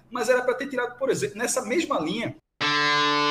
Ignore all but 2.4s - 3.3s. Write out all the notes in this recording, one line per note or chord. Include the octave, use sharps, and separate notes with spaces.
D3